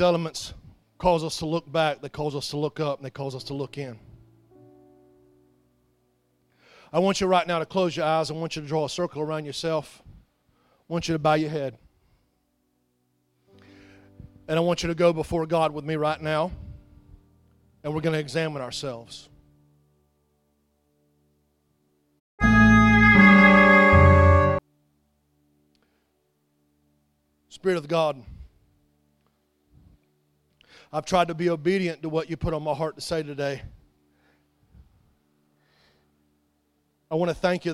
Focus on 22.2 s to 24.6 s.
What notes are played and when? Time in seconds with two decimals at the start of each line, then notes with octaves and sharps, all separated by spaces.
22.41 A1 A3 G#4 G#5 D#6
23.15 G3 D4 G4 C#5
23.93 F2 C#3 F#3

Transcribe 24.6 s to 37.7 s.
Spirit of God. I've tried to be obedient to what you put on my heart to say today. I want to thank you